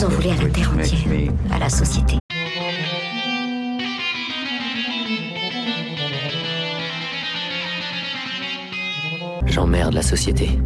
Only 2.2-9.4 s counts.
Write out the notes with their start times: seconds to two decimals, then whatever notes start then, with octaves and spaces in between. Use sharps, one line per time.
2.31 E3 F4
2.46 F#4
2.54 F3
2.61 G#4
2.69 G4
2.76 D#3 F#4
2.84 F3 G4
3.11 A#3
3.22 B3
3.80 F#4
3.84 G4
3.99 F4
4.14 B3 E4
4.26 C4
4.30 D#4
4.37 C4
4.45 B3 C#4
4.60 A#3 C4
4.72 A#3
4.76 C#4
4.83 B3
4.91 A#3 E4
5.06 A3 A4
5.17 E3
5.28 F3
5.37 F#3 A4
5.51 B3 E4
5.63 A#3
5.67 D4
5.75 E3
5.87 E3
5.97 D3 D4
6.09 C#3
6.13 D#4
6.21 D3
6.29 E3 E4
6.44 D4
6.79 C#4
6.89 C4
7.01 C4
7.12 C#4
7.23 D#4
7.35 F3 D4
7.50 C#4
7.60 E4
7.66 D#4
7.81 D4
7.93 C#4
8.04 C#4
8.16 C4
8.27 F#3 C4
8.43 C#4
8.73 G#4
8.95 D3
9.02 D#3
9.10 E3
9.19 F3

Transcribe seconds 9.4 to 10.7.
J'emmerde la société.